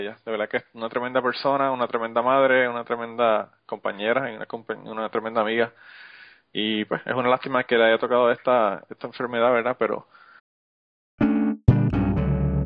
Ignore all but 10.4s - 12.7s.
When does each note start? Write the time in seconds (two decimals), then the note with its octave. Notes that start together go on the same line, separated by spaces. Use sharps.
11.21 A3 C#4 D4
11.68 A#2 D3 G3 D4
11.93 B1 G2 A#2 C#4
12.16 C#2 D3 F#3